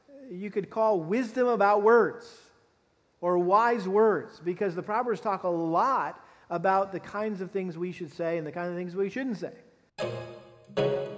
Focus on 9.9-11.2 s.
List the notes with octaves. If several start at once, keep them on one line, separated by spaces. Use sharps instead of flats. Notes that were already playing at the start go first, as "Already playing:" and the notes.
A#2 C5 D#5 G#5
C#3 E3 F3 D#4 F#4